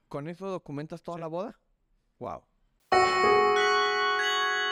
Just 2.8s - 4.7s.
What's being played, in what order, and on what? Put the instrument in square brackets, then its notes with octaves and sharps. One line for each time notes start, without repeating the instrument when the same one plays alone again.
[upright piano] F#4 [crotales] C#6 E6 A#6 C#7
[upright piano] G#4
[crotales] F#6 B6 F#7
G#6 B6 F#7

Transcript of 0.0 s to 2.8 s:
¿Con eso documentas toda Sí. la boda? Wow.